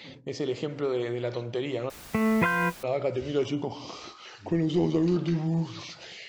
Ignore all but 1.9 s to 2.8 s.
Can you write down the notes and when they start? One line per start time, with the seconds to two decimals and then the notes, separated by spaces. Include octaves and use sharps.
2.15 A3
2.41 F3 B4 F5 C6 G6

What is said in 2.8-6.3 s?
La vaca te mira así con, los ojos abiertos.